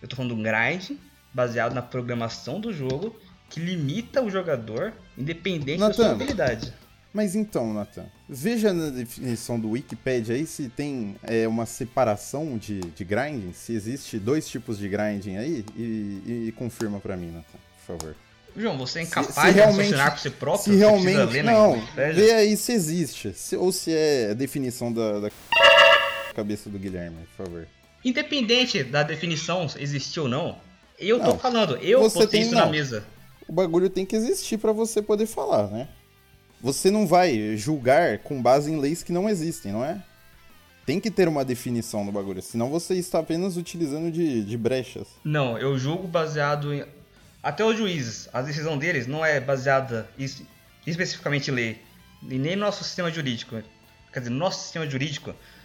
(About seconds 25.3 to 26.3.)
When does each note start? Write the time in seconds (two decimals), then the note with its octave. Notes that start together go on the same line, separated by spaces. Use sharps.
25.52 A#5
25.56 E5
25.60 C#5
25.64 D5